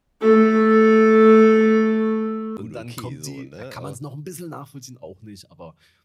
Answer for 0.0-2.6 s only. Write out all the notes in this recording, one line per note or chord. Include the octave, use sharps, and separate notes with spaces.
A3 A4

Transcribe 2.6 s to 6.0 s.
gut, und dann okay, kommt so, die, ne, da kann man es noch ein bisschen nachvollziehen, auch nicht, aber